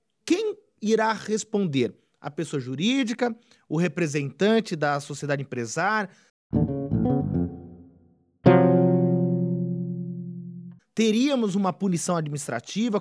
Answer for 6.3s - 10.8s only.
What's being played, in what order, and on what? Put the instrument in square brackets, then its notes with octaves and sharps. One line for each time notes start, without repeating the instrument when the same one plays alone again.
[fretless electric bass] A1 D#2 D3
C#3
A#1 A2
C#3 B3
G1
F2
C3 F3 F#3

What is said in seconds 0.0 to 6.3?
quem irá responder? A pessoa jurídica, o representante da sociedade empresária,